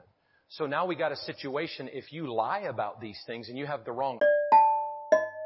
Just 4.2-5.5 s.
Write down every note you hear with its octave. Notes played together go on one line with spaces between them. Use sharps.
D5
A5
D#5